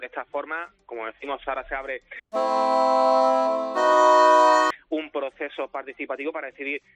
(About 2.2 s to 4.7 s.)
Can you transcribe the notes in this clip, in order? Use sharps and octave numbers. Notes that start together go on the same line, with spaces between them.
A3 C4 E4
D#4 F#4 B4 D#5